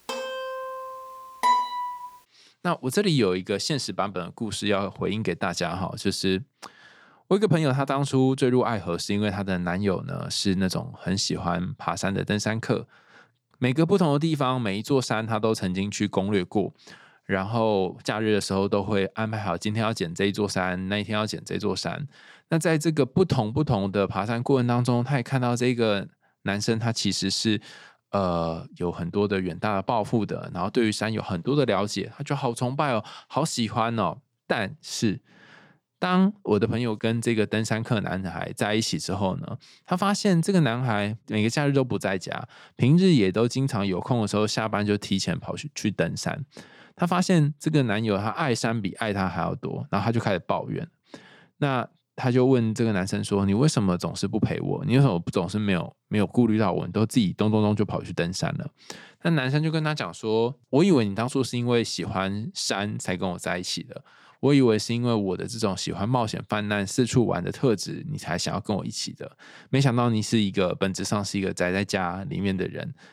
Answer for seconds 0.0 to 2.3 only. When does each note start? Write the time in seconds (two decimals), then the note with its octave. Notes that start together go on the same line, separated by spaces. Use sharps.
0.09 C5
1.43 B5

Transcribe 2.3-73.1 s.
那我这里有一个现实版本的故事要回应给大家哈，就是我一个朋友，他当初坠入爱河，是因为她的男友呢是那种很喜欢爬山的登山客。每个不同的地方，每一座山，他都曾经去攻略过。然后假日的时候，都会安排好今天要捡这一座山，那一天要捡这座山。那在这个不同不同的爬山过程当中，他也看到这个男生，他其实是呃有很多的远大的抱负的，然后对于山有很多的了解，他就好崇拜哦，好喜欢哦。但是。当我的朋友跟这个登山客男孩在一起之后呢，他发现这个男孩每个假日都不在家，平日也都经常有空的时候下班就提前跑去去登山。她发现这个男友他爱山比爱她还要多，然后她就开始抱怨。那他就问这个男生说：“你为什么总是不陪我？你为什么总是没有没有顾虑到我？你都自己咚咚咚就跑去登山了？”那男生就跟他讲说：“我以为你当初是因为喜欢山才跟我在一起的。”我以为是因为我的这种喜欢冒险犯难、四处玩的特质，你才想要跟我一起的。没想到你是一个本质上是一个宅在家里面的人。